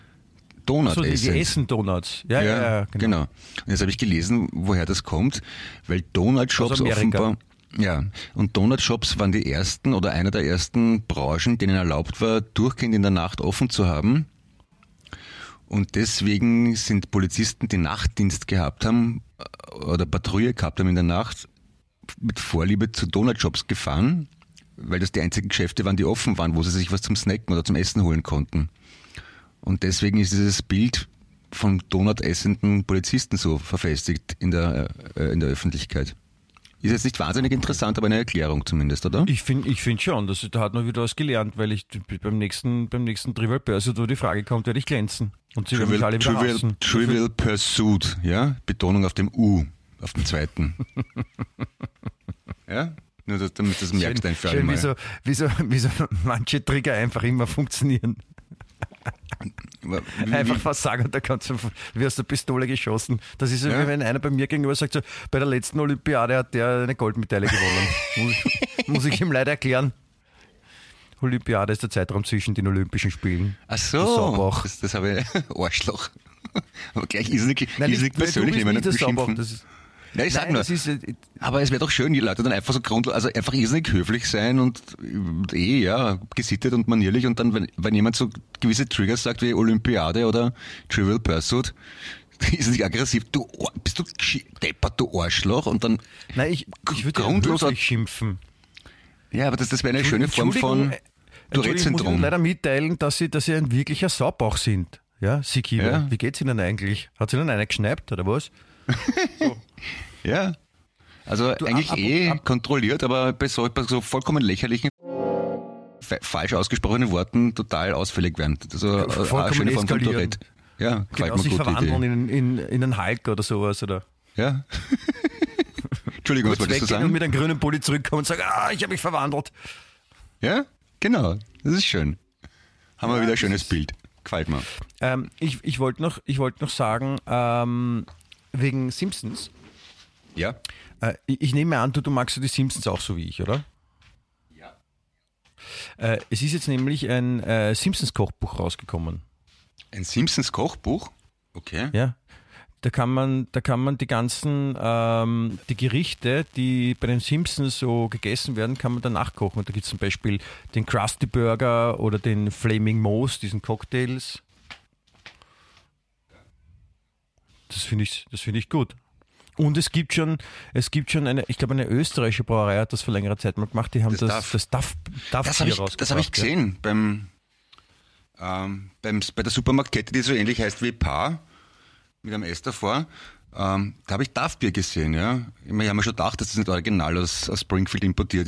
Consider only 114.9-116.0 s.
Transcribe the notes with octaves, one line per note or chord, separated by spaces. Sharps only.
G2 C3 F3 A#3 C#4